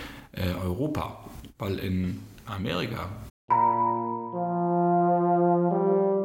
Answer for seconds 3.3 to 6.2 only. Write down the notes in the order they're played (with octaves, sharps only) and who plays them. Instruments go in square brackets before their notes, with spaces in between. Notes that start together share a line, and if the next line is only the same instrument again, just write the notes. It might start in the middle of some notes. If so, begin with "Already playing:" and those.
[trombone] A#2 [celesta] A#5 B5
[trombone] F3
G3